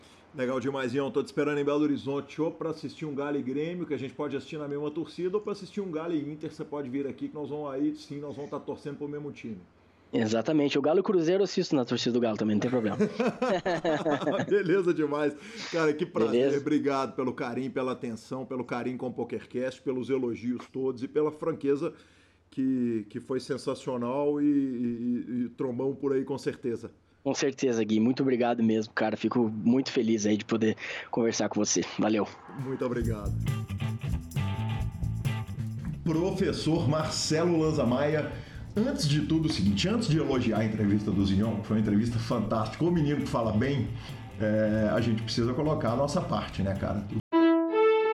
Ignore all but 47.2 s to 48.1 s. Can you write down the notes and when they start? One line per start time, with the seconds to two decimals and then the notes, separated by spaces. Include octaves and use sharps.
47.33 E4
47.71 A4